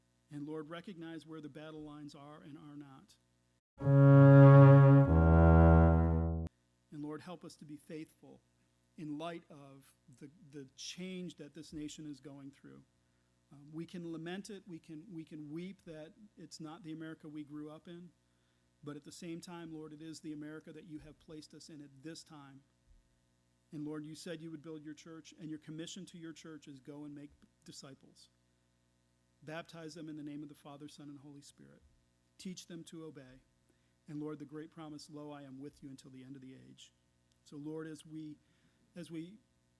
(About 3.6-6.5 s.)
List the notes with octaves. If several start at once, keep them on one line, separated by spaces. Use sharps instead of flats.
C#3 C#4
E2